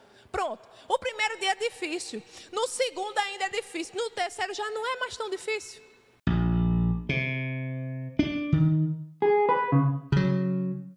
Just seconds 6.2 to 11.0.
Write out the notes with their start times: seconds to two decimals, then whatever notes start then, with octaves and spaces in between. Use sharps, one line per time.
6.27 A#1
7.09 C3
8.19 D4
8.52 D#3
9.22 G#4
9.49 B4
9.72 C#3
10.12 C#3 F#3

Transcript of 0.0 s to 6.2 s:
Pronto. O primeiro dia é difícil. No segundo ainda é difícil. No terceiro já não é mais tão difícil.